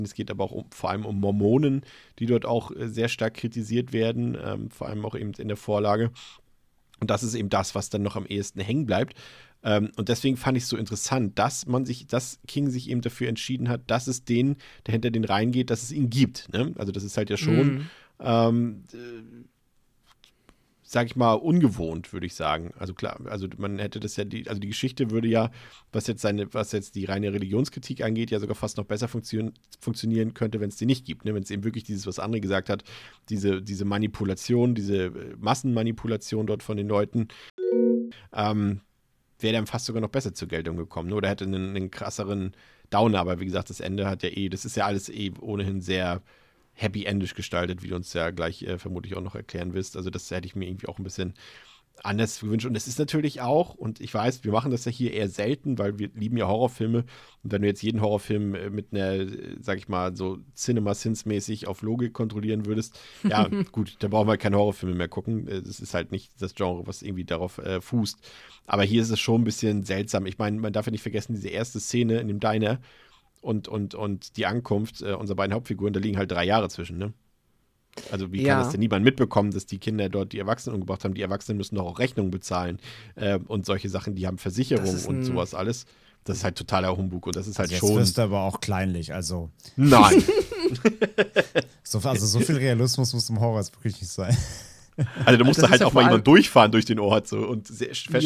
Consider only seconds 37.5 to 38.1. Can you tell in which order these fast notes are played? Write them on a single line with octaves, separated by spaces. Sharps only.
F#4 A#4 B4 A#3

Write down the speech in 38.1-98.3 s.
ähm, wäre dann fast sogar noch besser zur Geltung gekommen. Ne? Oder hätte einen, einen krasseren Downer, aber wie gesagt, das Ende hat ja eh, das ist ja alles eh ohnehin sehr happy-endisch gestaltet, wie du uns ja gleich äh, vermutlich auch noch erklären wirst. Also das hätte ich mir irgendwie auch ein bisschen anders gewünscht. Und es ist natürlich auch, und ich weiß, wir machen das ja hier eher selten, weil wir lieben ja Horrorfilme. Und wenn du jetzt jeden Horrorfilm äh, mit einer, äh, sag ich mal, so Cinema-Sins-mäßig auf Logik kontrollieren würdest, ja, gut, da brauchen wir keine Horrorfilme mehr gucken. Das ist halt nicht das Genre, was irgendwie darauf äh, fußt. Aber hier ist es schon ein bisschen seltsam. Ich meine, man darf ja nicht vergessen, diese erste Szene in dem Diner, und, und, und die Ankunft äh, unserer beiden Hauptfiguren, da liegen halt drei Jahre zwischen, ne? Also wie ja. kann das denn niemand mitbekommen, dass die Kinder dort die Erwachsenen umgebracht haben? Die Erwachsenen müssen doch auch Rechnungen bezahlen äh, und solche Sachen, die haben Versicherungen und sowas alles. Das ist halt totaler Humbug und das ist halt Jetzt schon. Das wirst du aber auch kleinlich, also. Nein. so, also so viel Realismus muss im Horror jetzt wirklich nicht sein. Also da musste halt ja auch mal jemand durchfahren durch den Ort so und feststellen,